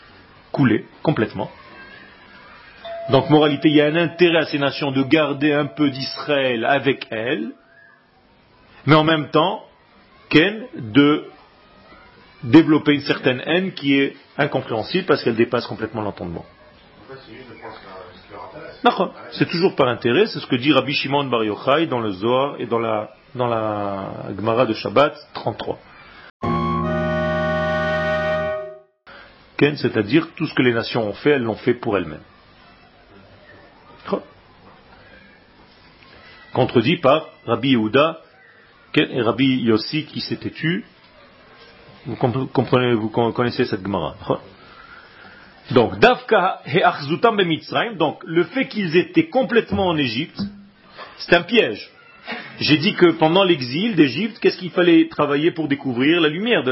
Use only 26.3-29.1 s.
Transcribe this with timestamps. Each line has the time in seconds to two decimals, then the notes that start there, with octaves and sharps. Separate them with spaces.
26.43 E2 A#2 C6 C#6
26.84 F#4 G4 D#5